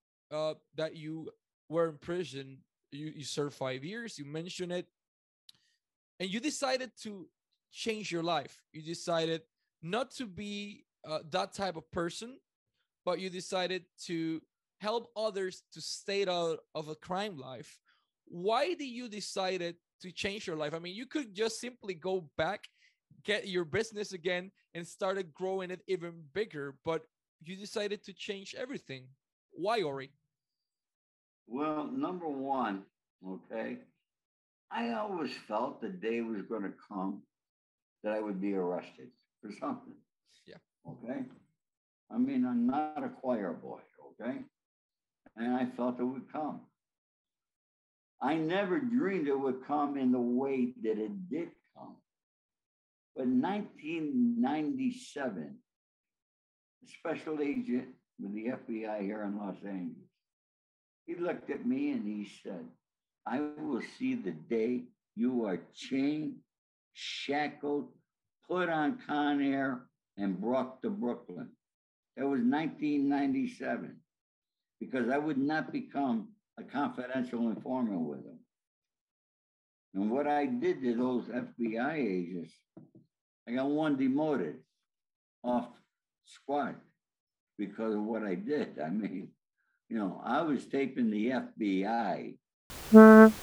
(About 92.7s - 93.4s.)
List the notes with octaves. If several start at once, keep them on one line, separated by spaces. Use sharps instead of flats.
A3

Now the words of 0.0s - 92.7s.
uh, that you were in prison, you, you served five years, you mentioned it, and you decided to change your life. You decided not to be uh, that type of person, but you decided to help others to stay out of a crime life. Why did you decided to change your life? I mean, you could just simply go back, get your business again, and started growing it even bigger. But you decided to change everything. Why, Ori? Well, number one, okay, I always felt the day was going to come that I would be arrested for something. Yeah. Okay. I mean, I'm not a choir boy, okay? And I felt it would come. I never dreamed it would come in the way that it did come. But 1997, a special agent with the FBI here in Los Angeles, he looked at me and he said, I will see the day you are chained, shackled, put on Con Air, and brought to Brooklyn. That was 1997, because I would not become a confidential informant with him. And what I did to those FBI agents, I got one demoted off squad because of what I did. I mean, you know, I was taping the FBI,